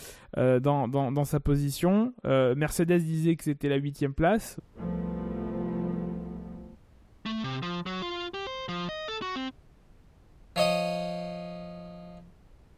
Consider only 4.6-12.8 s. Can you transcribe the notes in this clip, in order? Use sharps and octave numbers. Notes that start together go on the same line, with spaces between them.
C2 F3 A3 B3
A3
C3
F3
F#3
F4
G4
C5
F3
D#5
A4
F#4
C4
F3 C#5 D#5 D#6